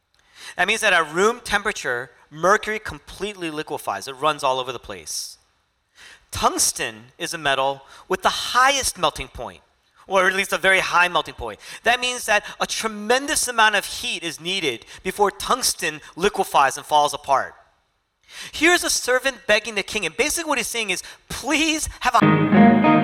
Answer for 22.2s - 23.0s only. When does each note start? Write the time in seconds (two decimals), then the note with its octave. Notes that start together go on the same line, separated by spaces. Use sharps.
22.22 G#2 D#3 G#3
22.52 G#2 F#3 A#3
22.84 D#3 A#3 D#4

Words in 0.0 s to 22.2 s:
That means that at room temperature, mercury completely liquefies. It runs all over the place. Tungsten is a metal with the highest melting point, or at least a very high melting point. That means that a tremendous amount of heat is needed before tungsten liquefies and falls apart. Here's a servant begging the king, and basically what he's saying is, please have a